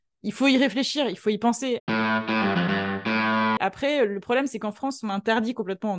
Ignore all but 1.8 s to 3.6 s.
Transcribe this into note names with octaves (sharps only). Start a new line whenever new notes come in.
A2
A2
G2
F2
G2
A2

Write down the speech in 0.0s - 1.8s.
il faut y réfléchir, il faut y penser.